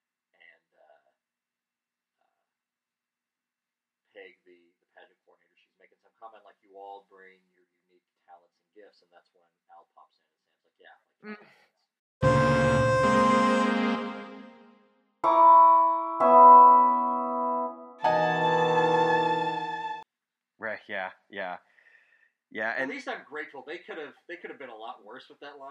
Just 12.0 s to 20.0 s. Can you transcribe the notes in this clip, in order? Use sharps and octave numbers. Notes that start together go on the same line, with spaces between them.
D2 A#2 C#3 C5
G#3 A#3 C4
E4 A#5 C#6 D6
B3 C#4 E5
B2 D#3 E3 D#5 F#5 G#5 A5